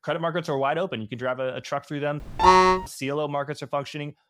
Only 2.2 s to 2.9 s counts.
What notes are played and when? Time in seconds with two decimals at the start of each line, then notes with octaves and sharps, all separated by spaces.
2.39 A5
2.43 F#3 A#5